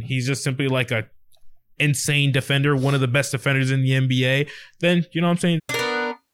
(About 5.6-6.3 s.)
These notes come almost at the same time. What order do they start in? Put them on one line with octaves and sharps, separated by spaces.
D4 A#4 B3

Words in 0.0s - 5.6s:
he's just simply like a insane defender, one of the best defenders in the NBA, then you know what I'm saying?